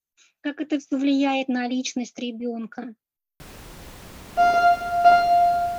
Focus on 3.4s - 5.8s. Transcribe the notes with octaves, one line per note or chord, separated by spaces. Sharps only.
F5
F5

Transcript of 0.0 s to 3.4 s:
как это все влияет на личность ребенка.